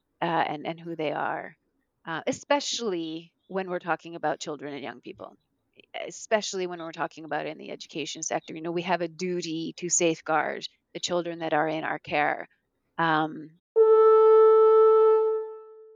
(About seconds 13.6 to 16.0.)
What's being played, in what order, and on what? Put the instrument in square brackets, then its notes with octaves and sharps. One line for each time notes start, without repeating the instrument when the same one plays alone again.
[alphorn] A4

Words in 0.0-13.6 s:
uh, and, and who they are, uh, especially when we're talking about children and young people. Especially when we're talking about in the education sector. You know, we have a duty to safeguard the children that are in our care. Um,